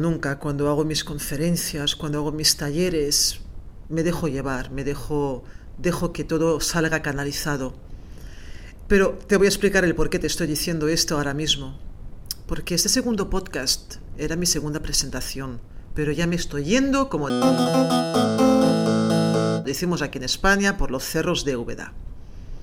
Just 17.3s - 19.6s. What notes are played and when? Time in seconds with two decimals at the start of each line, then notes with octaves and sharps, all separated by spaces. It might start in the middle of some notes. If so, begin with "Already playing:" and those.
Already playing: B2
17.42 E3 C4
17.58 B3
17.66 E3
17.74 C4
17.90 E3 B3
18.14 A2 B3
18.38 A2 C4
18.62 E3
18.86 A2
19.10 E3
19.34 A2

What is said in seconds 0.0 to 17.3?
nunca. Cuando hago mis conferencias, cuando hago mis talleres, me dejo llevar, me dejo, dejo que todo salga canalizado. Pero te voy a explicar el por qué te estoy diciendo esto ahora mismo. Porque este segundo podcast era mi segunda presentación, pero ya me estoy yendo, como